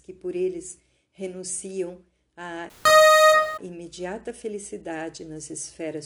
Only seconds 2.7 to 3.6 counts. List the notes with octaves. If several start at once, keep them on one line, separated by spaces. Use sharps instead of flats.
D#5